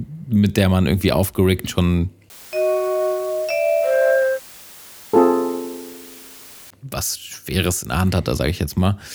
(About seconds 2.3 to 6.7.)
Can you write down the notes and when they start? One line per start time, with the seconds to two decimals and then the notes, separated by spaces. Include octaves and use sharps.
2.53 F#4 D#5
3.49 D5 E5
3.84 C5
5.13 C4 F4 G#4 A4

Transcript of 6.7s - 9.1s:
was Schweres in der Hand hat, da sage ich jetzt mal.